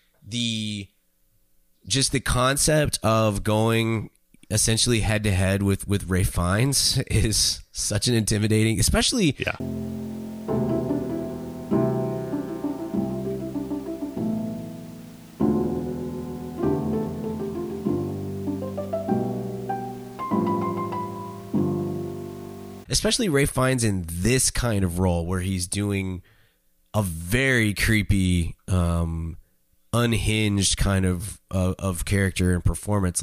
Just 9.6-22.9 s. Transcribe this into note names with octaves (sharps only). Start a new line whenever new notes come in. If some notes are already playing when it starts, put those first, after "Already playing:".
Already playing: F1 F2 C3
E1 D2 C3 A4
E4
D4
E4
D2 C3 E3 G3 E4
D4
E4
D4
E4
C2 C3 G3 E4
F4
G4
E4
D4
D4
E4
D4
B1 A2 E3 A3 E4
E1 D2 D3 F4
F4
F1 E2 D3 A3 G4
A4
A4
G4
F4
G4
G1 G2 D3 G3 F4
D4
C5
D5
E5
B1 B2 G3 G5
G5
C6
A1 G2 F3 B5
B5
C6
C6
B5
G1 G2 D3 F3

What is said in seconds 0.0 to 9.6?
The just the concept of going essentially head to head with with Ralph Fiennes is such an intimidating, especially Yeah.